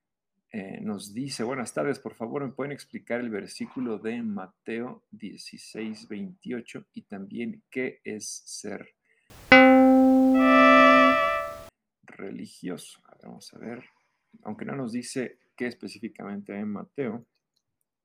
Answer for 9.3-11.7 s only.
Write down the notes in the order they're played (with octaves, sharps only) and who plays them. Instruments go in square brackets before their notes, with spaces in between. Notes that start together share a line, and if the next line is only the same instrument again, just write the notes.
[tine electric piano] C4
[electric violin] D5 E5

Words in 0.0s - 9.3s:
eh, nos dice, buenas tardes, por favor, ¿me pueden explicar el versículo de Mateo 16, 28 y también qué es ser